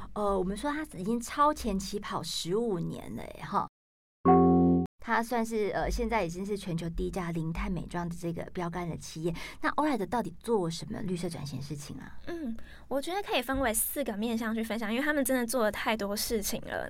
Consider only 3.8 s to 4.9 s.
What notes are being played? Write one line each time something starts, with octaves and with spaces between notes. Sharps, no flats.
F2 G4 F#5